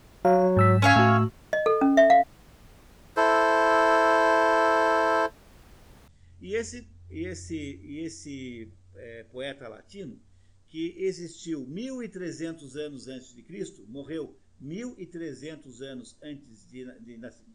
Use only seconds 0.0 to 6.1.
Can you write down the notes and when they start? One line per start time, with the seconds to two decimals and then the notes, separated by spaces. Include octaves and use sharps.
0.25 F#3 F5
0.57 G#2 E6 B6
0.82 C#4 C#5 F5
0.96 A2 A3 F#4 E6
1.53 D#5
1.66 A4
1.81 C#4
1.97 E5
2.10 F5
3.17 E4 A4 C5